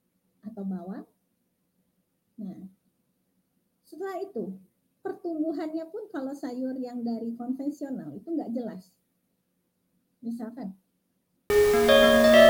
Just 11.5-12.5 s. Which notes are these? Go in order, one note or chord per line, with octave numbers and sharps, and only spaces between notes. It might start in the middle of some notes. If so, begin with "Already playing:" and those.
Already playing: G#4
A#3
C#5 D#5
A#3
D#5
F#4 D5 E5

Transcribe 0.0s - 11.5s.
atau bawang. Nah, setelah itu pertumbuhannya pun kalau sayur yang dari konvensional itu nggak jelas. Misalkan